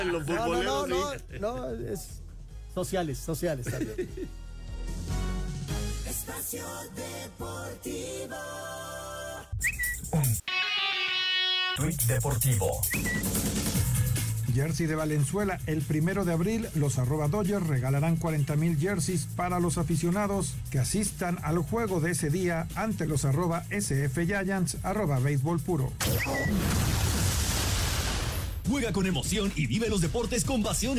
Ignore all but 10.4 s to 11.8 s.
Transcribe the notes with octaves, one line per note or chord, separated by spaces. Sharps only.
F#4
G#4
G4
F#4
F#4